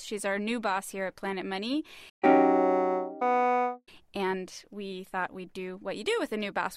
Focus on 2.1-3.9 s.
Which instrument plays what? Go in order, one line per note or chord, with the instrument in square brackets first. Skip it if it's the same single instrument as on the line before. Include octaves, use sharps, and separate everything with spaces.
[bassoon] F#3 [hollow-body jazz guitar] C#4 D#4 G4
[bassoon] B3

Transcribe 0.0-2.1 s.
She's our new boss here at Planet Money.